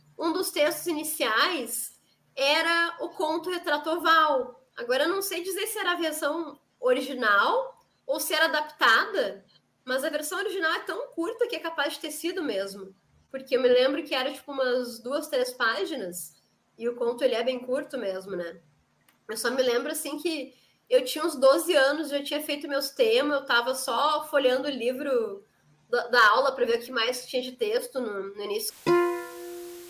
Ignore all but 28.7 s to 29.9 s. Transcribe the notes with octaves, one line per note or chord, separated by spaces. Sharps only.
F4 B4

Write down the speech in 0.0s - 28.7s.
Um dos textos iniciais era o conto Retrato Oval. Agora eu não sei dizer se era a versão original ou se era adaptada, mas a versão original é tão curta que é capaz de ter sido mesmo. Porque eu me lembro que era tipo umas duas, três páginas e o conto ele é bem curto mesmo, né? Eu só me lembro assim que eu tinha uns 12 anos, já tinha feito meus temas, eu tava só folhando o livro da, da aula para ver o que mais tinha de texto no, no, início dos